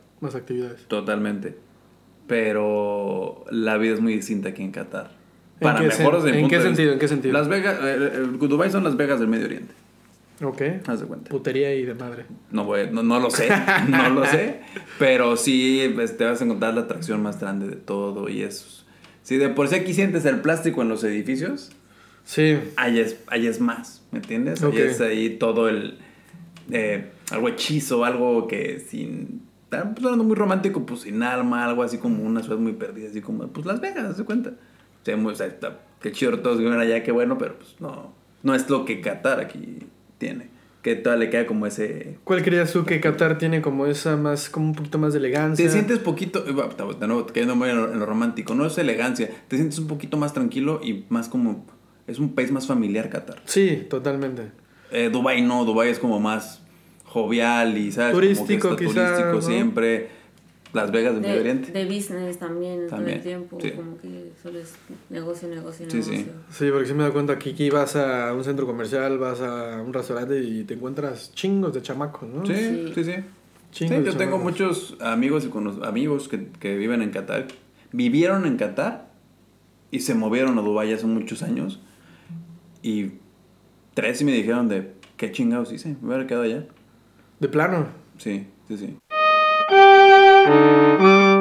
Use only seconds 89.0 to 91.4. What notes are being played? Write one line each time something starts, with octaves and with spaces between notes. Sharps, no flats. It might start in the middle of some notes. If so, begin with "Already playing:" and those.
D#5
G4 G5
D3 D#4
G3 D6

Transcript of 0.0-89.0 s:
Más actividades. totalmente. Pero la vida es muy distinta aquí en Qatar. ¿En Para qué mejor sen- desde mi en punto qué vista. sentido? ¿En qué sentido? Las Vegas, eh, eh, Dubái son las Vegas del Medio Oriente. Ok. Haz de cuenta. Putería y de madre. No, voy- no, no lo sé, no lo sé, pero sí pues, te vas a encontrar la atracción más grande de todo y eso. Si de por sí aquí sientes el plástico en los edificios, Sí. ahí es, ahí es más, ¿me entiendes? Ok. Ahí es ahí todo el... eh, algo hechizo, algo que sin... está sonando muy romántico, pues sin alma, algo así como una ciudad muy perdida, así como, pues Las Vegas, ¿se cuenta? O sea, muy, o sea, está, qué chido todos viven allá, qué bueno, pero pues no, no es lo que Qatar aquí tiene. Que todavía le queda como ese... ¿Cuál creías tú que Qatar tiene como esa más, como un poquito más de elegancia? Te sientes poquito, eh, de nuevo, cayendo muy en lo, en lo romántico, no es elegancia, te sientes un poquito más tranquilo y más como, es un país más familiar Qatar. Sí, totalmente. Eh, Dubai no, Dubai es como más jovial y, ¿sabes? Turístico, como que está quizá, turístico ¿no? siempre. Las Vegas de Medio De, Oriente. de business también, todo También, el tiempo, sí. como que solo es negocio, negocio, Sí, sí. negocio. Sí, porque sí me da cuenta que aquí vas a un centro comercial, vas a un restaurante y te encuentras chingos de chamacos, ¿no? Sí, Sí. sí, sí. Sí, Chingos de yo tengo chamacos. muchos amigos y cono- amigos que, que viven en Qatar. Vivieron en Qatar y se movieron a Dubái hace muchos años. Y tres sí me dijeron de qué chingados hice, me hubiera quedado allá. De plano. Sí, sí, sí.